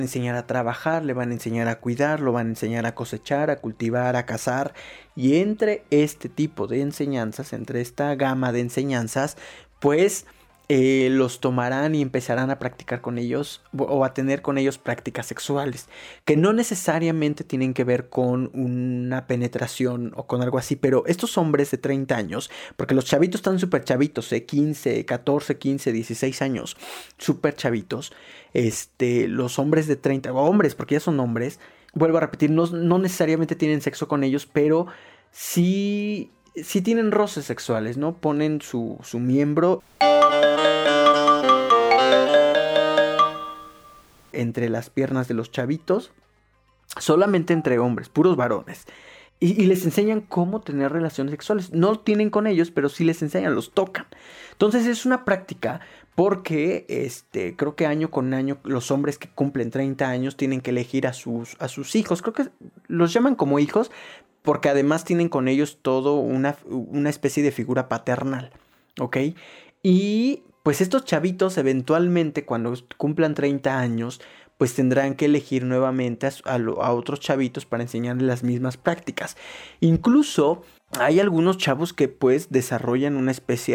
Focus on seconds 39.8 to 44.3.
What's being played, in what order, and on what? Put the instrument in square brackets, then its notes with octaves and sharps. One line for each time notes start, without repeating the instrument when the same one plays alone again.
[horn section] D3 D4 [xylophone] G5
[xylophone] D6
[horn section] D3 D4
[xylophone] D5
[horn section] D#3 D#4
[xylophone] D5
[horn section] D3 D4 [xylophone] D5
[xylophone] D6
[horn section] D3 D4
[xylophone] D6
[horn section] C3 C4
[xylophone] D6
[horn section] A#2 A#3 [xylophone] D6
[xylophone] G5
[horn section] C3 C4
[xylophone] D5
[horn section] D3 D4
[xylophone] D5
[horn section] D#3 D#4 [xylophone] D5
[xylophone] D5
D5
D6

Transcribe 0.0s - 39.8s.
enseñar a trabajar, le van a enseñar a cuidar, lo van a enseñar a cosechar, a cultivar, a cazar. Y entre este tipo de enseñanzas, entre esta gama de enseñanzas, pues eh, los tomarán y empezarán a practicar con ellos o a tener con ellos prácticas sexuales, que no necesariamente tienen que ver con una penetración o con algo así, pero estos hombres de 30 años, porque los chavitos están súper chavitos, ¿eh? 15, 14, 15, 16 años, súper chavitos, este, los hombres de 30, o hombres, porque ya son hombres, vuelvo a repetir, no, no necesariamente tienen sexo con ellos, pero sí si tienen roces sexuales, ¿no? Ponen su, su miembro